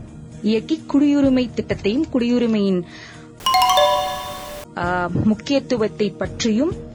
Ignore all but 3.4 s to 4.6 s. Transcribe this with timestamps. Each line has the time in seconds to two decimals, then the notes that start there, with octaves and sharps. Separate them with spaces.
3.46 C6
3.54 F#5
3.62 B5
3.70 C#6
3.77 D5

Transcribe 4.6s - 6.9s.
முக்கியத்துவத்தை பற்றியும்